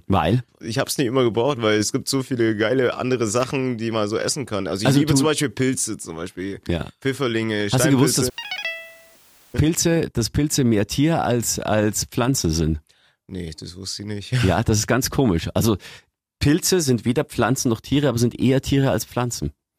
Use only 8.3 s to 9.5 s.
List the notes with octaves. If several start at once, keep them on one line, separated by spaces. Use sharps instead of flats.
A#5
G#5
F#5
G#5
E5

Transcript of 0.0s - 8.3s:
Weil? Ich habe es nicht immer gebraucht, weil es gibt so viele geile andere Sachen, die man so essen kann. Also ich Also liebe zum Beispiel Pilze, zum Beispiel Ja. Pfifferlinge, Hast du gewusst, dass.